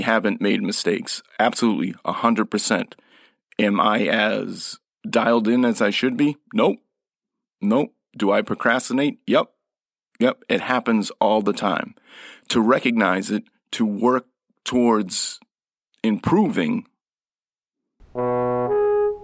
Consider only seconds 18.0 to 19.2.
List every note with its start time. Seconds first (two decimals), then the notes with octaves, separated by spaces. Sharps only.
18.17 B2
18.68 G#4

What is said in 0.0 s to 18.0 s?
haven't made mistakes. Absolutely, 100%. Am I as dialed in as I should be? Nope. Nope. Do I procrastinate? Yep. Yep. It happens all the time. To recognize it, to work towards improving